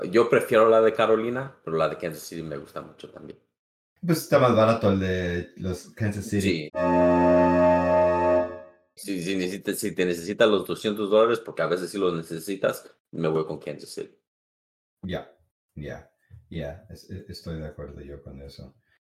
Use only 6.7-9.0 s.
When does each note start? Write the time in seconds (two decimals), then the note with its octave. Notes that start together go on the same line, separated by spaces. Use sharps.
6.75 F2 C#5 D#5 A5